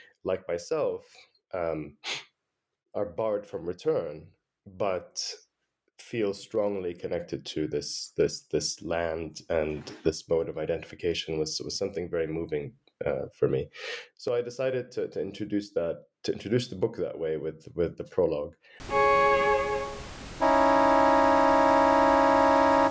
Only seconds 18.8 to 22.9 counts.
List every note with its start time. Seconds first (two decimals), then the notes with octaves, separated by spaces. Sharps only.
18.91 G#4 C#5
20.41 C#4 D#4 E4